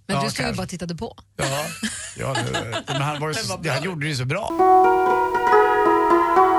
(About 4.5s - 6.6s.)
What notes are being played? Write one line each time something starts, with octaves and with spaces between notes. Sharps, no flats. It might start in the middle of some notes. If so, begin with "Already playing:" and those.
Already playing: E4
F#4
A#4
A#4 B4
A#4
A#4
G#4
E4
E4
F#4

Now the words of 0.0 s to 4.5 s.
Men Ja, du stod ju bara och tittade på. Ja, ja det, men han, var, så, han gjorde det ju så bra.